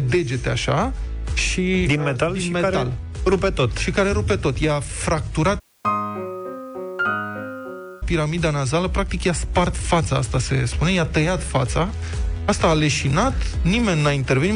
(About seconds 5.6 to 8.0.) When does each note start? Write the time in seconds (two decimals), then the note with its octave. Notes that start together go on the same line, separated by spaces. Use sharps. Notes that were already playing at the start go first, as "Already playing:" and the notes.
5.85 G#2 C6 D#6
6.15 F#3
6.45 C4
6.75 F#3
6.99 F6
7.05 G#2 D#6 F#6
7.35 C4
7.65 F#3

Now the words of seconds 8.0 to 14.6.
piramida nazală, practic i-a spart fața, asta se spune, i-a tăiat fața, Asta a leșinat, nimeni n-a intervenit,